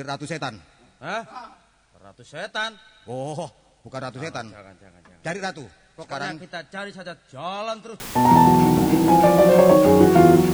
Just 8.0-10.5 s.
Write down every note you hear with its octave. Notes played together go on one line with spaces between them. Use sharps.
B2 A5
A#5
E2 A5
F#3
D#3
C2
E3
F3 G#5
F3 D5
F#3 D5
C5
F#3 C#5
D#3 C#5
F#2 G#4
E3 F#4
E2 F4
F#3